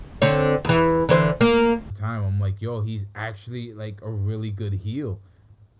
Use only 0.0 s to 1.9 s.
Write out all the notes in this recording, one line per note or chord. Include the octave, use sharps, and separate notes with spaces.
D3 C4 C#5
E2 E3
D3 E3 C5
A#3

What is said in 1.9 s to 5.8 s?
time, I'm like, yo, he's actually like a really good heel.